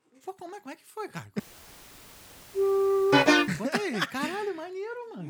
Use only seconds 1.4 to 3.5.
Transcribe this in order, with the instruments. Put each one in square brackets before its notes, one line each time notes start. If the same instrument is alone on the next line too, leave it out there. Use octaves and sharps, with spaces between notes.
[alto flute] G4
[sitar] C3 C#4 B4
A#3 D4 F4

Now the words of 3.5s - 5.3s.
Conta aí. Caralho, maneiro, mano.